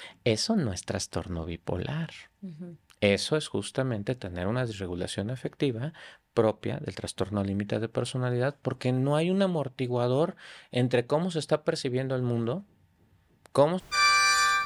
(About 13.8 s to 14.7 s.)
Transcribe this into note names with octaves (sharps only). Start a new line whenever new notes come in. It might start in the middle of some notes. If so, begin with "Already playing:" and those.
B4 D5 G5 D6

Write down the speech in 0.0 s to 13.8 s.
Eso no es trastorno bipolar. Eso es justamente tener una desregulación afectiva propia del trastorno límite de personalidad porque no hay un amortiguador entre cómo se está percibiendo el mundo cómo